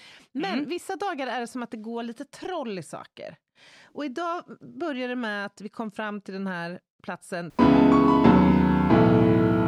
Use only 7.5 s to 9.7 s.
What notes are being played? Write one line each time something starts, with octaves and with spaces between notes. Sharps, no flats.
C#2 C#3 E3 G#3 B3 B5
A5
C#6
B5
D#2 C#3 F#3 B3 A5
B1 A2 E3 B3